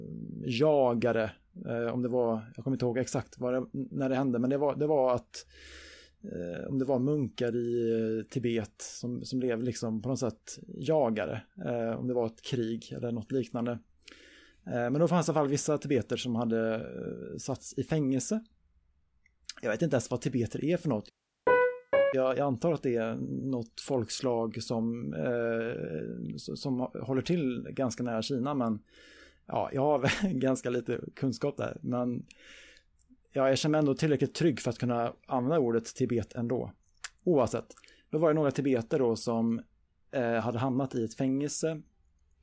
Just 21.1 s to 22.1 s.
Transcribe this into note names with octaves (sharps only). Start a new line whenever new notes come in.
B4
C#5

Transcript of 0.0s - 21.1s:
jagare. Eh, om det var, jag kommer inte ihåg exakt det, när det hände, men det var, det var att eh, om det var munkar i eh, Tibet som, som blev liksom på något sätt jagare. Eh, om det var ett krig eller något liknande. Eh, men då fanns det i alla fall vissa tibeter som hade eh, satts i fängelse. Jag vet inte ens vad tibeter är för något.